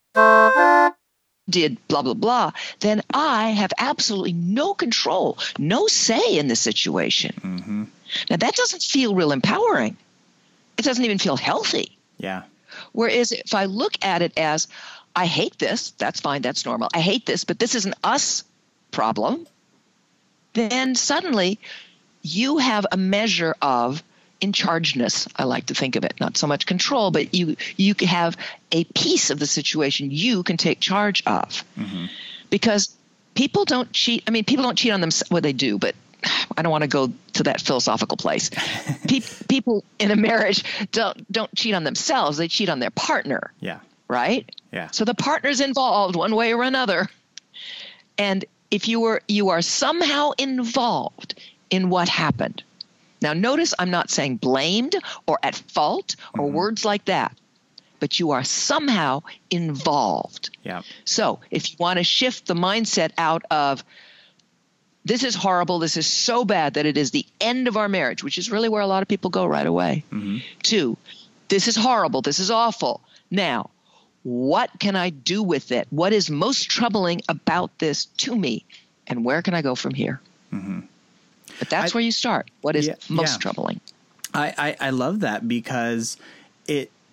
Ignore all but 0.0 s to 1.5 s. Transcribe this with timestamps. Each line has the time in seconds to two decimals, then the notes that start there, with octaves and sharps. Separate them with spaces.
0.16 A3 C5
0.56 D4 F4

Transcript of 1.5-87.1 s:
did blah, blah, blah, then I have absolutely no control, no say in the situation. Mm-hmm. Now, that doesn't feel real empowering. It doesn't even feel healthy. Yeah. Whereas if I look at it as, I hate this, that's fine, that's normal. I hate this, but this is an us problem, then suddenly you have a measure of in chargeness i like to think of it not so much control but you you have a piece of the situation you can take charge of mm-hmm. because people don't cheat i mean people don't cheat on themselves well they do but i don't want to go to that philosophical place Pe- people in a marriage don't don't cheat on themselves they cheat on their partner Yeah. right Yeah. so the partner's involved one way or another. And if you were you are somehow involved in what happened. Now notice I'm not saying blamed or at fault or mm-hmm. words like that. But you are somehow involved. Yeah. So, if you want to shift the mindset out of this is horrible, this is so bad that it is the end of our marriage, which is really where a lot of people go right away, mm-hmm. to this is horrible, this is awful. Now, what can I do with it? What is most troubling about this to me? And where can I go from here? Mm-hmm. But that's I- where you start. What is Yeah, most yeah. troubling? I, I, I love that because it